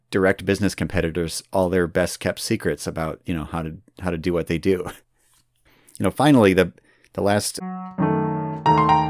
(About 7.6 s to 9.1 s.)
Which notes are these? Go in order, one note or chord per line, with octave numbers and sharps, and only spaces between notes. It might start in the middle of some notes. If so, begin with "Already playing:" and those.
Already playing: F#3
F#2 D#3 A3
D#2 D#3 A3 A#5
C6
G5 A#5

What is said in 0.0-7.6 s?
direct business competitors all their best kept secrets about you know how to how to do what they do. You know, finally the the last